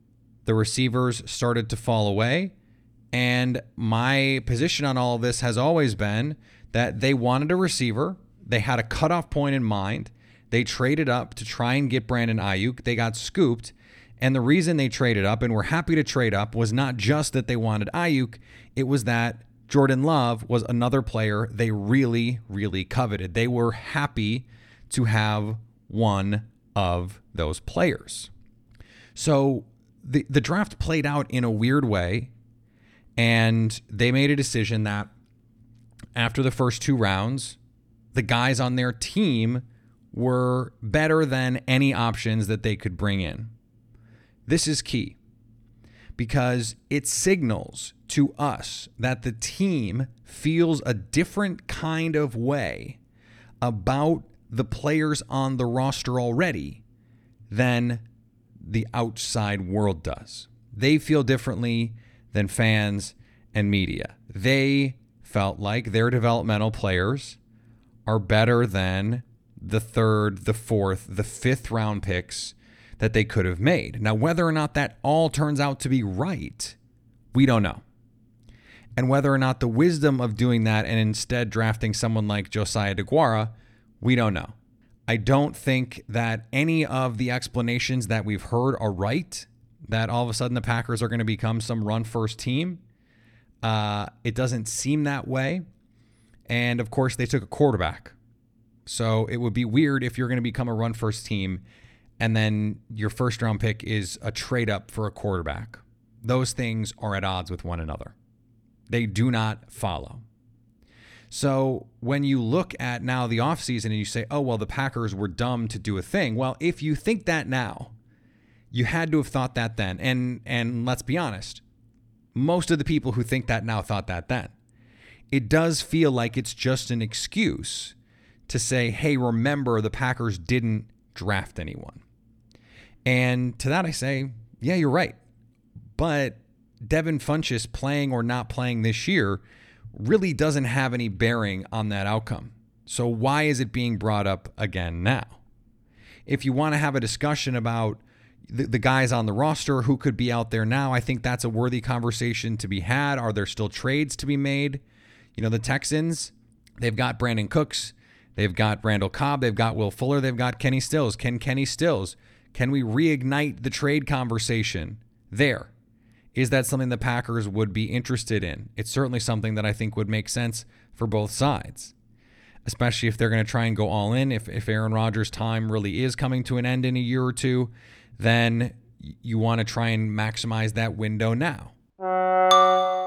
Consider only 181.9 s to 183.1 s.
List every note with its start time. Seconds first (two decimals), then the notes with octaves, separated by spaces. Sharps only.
182.01 F#3
182.51 D6